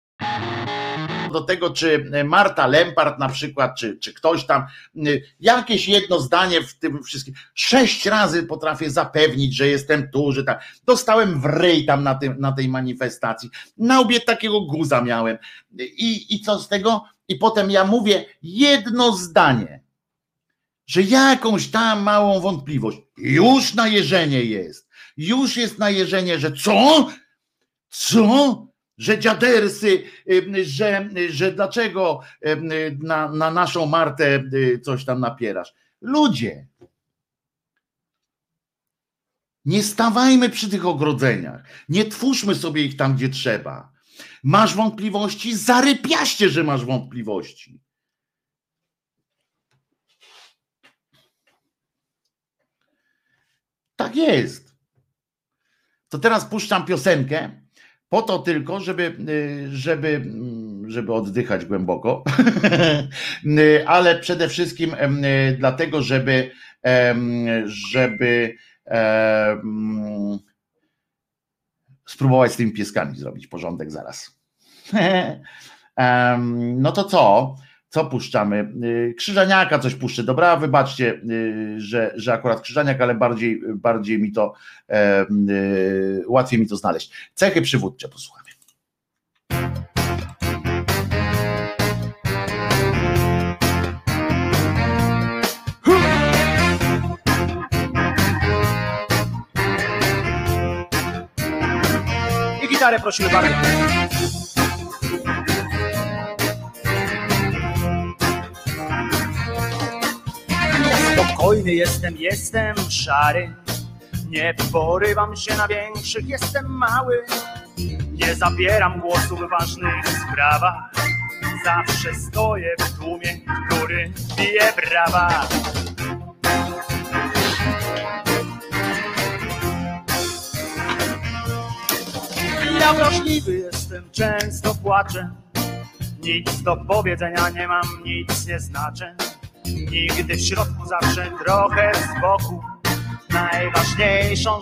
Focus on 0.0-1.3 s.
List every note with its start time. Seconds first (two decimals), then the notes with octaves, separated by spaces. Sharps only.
0.21 G#2 B2 A3 G#5
0.38 G#2 B2 F4
0.67 D4 G#4
0.96 D#3
1.09 E3 F#3 A3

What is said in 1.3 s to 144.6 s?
do tego, czy Marta Lempart na przykład, czy, czy ktoś tam, jakieś jedno zdanie w tym wszystkim. Sześć razy potrafię zapewnić, że jestem tu, że tak. Dostałem w ryj tam na, tym, na tej manifestacji. Na obie takiego guza miałem. I, I co z tego? I potem ja mówię jedno zdanie że jakąś tam małą wątpliwość, już najeżenie jest, już jest najeżenie, że co? Co? Że dziadersy, że, że dlaczego na, na naszą Martę y, coś tam napierasz. Ludzie, nie stawajmy przy tych ogrodzeniach, nie twórzmy sobie ich tam, gdzie trzeba. Masz wątpliwości? Zarypiaście, że masz wątpliwości. Tak jest. To teraz puszczam piosenkę po to tylko, żeby, y, żeby, mm, żeby oddychać głęboko, y, ale przede wszystkim y, dlatego, żeby, żeby spróbować z tymi pieskami zrobić porządek zaraz. No to co? Co puszczamy? Y, Krzyżaniaka coś puszczę. Dobra, wybaczcie, y, że, że akurat Krzyżaniak, ale bardziej, bardziej mi to e, y, łatwiej mi to znaleźć. Cechy przywódcze posłuchamy. I gitarę prosimy bardzo. Jestem, jestem szary. Nie porywam się na większych, jestem mały. Nie zabieram głosu w ważnych sprawach. Zawsze stoję w tłumie, który bije brawa. Ja wrażliwy jestem, często płaczę. Nic do powiedzenia nie mam, nic nie znaczę. Nigdy w środku, zawsze trochę z boku. Najważniejszą